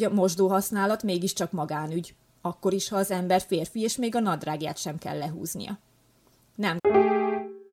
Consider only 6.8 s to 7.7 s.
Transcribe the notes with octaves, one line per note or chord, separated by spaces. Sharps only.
A3 G4 G#4